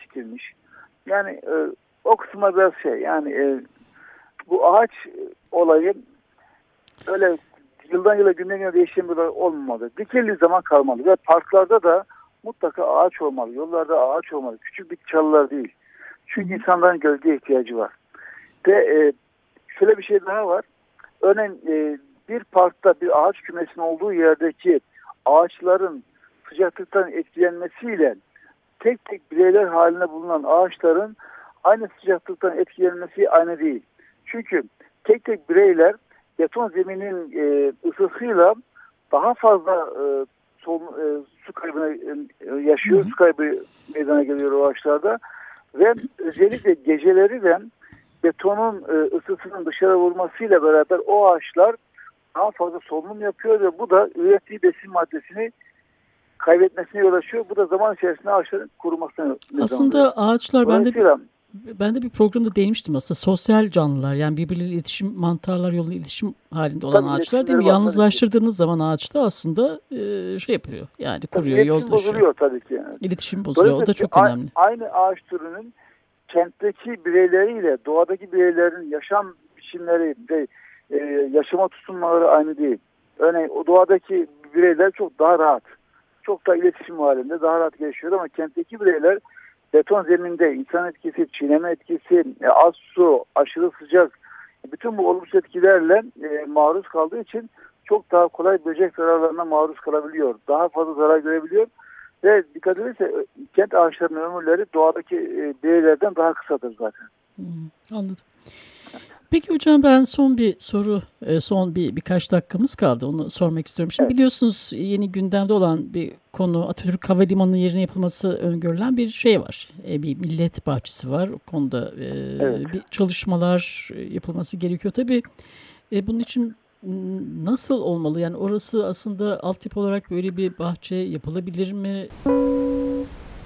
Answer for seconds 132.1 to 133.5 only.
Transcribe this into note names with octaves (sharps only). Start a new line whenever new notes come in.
C#4 B4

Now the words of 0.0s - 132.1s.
dikilmiş. Yani e, o kısma biraz şey yani e, bu ağaç olayı öyle yıldan yıla günden güne değişen bir olmamalı. Dikildiği zaman kalmalı ve parklarda da mutlaka ağaç olmalı. Yollarda ağaç olmalı. Küçük bir çalılar değil. Çünkü insanların gölge ihtiyacı var. Ve e, şöyle bir şey daha var. Örneğin e, bir parkta bir ağaç kümesinin olduğu yerdeki ağaçların sıcaklıktan etkilenmesiyle tek tek bireyler haline bulunan ağaçların aynı sıcaklıktan etkilenmesi aynı değil. Çünkü tek tek bireyler beton zeminin e, ısısıyla daha fazla e, sol, e, su kaybına e, yaşıyor. Hı hı. Su kaybı meydana geliyor o ağaçlarda. Ve özellikle geceleri de betonun e, ısısının dışarı vurmasıyla beraber o ağaçlar daha fazla solunum yapıyor ve bu da ürettiği besin maddesini kaybetmesine yol açıyor. Bu da zaman içerisinde ağaçların kurumasına Aslında oluyor. ağaçlar bende ben de bir programda değinmiştim aslında sosyal canlılar yani birbirleriyle iletişim mantarlar yoluyla iletişim halinde olan Tabii ağaçlar değil mi? Yalnızlaştırdığınız zaman ağaçta aslında e, şey yapıyor yani kuruyor, tabii, yozlaşıyor. bozuluyor tabii ki. Yani. İletişim bozuluyor o da çok önemli. Aynı ağaç türünün kentteki bireyleriyle doğadaki bireylerin yaşam biçimleri ve e, yaşama tutunmaları aynı değil. Örneğin o doğadaki bireyler çok daha rahat. Çok daha iletişim halinde daha rahat yaşıyor ama kentteki bireyler beton zeminde insan etkisi, çiğneme etkisi, e, az su, aşırı sıcak bütün bu olumsuz etkilerle e, maruz kaldığı için çok daha kolay böcek zararlarına maruz kalabiliyor. Daha fazla zarar görebiliyor. Ve dikkat edilirse e, kent ağaçlarının ömürleri doğadaki e, daha kısadır zaten. Hmm, anladım. Peki hocam ben son bir soru, e, son bir birkaç dakikamız kaldı. Onu sormak istiyorum. Şimdi evet. biliyorsunuz yeni gündemde olan bir konu Atatürk Havalimanı yerine yapılması öngörülen bir şey var. E, bir millet bahçesi var. O konuda evet. bir çalışmalar yapılması gerekiyor. Tabii bunun için nasıl olmalı? Yani orası aslında altyapı olarak böyle bir bahçe yapılabilir mi?